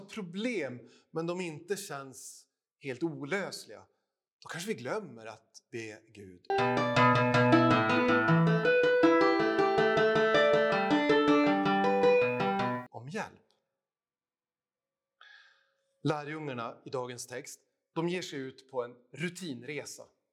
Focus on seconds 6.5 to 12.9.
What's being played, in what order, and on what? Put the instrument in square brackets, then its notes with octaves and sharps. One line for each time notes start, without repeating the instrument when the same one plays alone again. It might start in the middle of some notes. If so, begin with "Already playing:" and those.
Already playing: [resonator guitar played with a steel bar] G4
B2
D5
B2
B2
B2
E4
A2
B3
A2
E3
A3
B4
B4
E4
G4
A3
G4
A3
A3
A3
D5
A3
G3
D4
A4
D4
G3
G3
B4
B4
B2
G3
B2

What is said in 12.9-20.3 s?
om hjälp. Lärjungarna i dagens text de ger sig ut på en rutinresa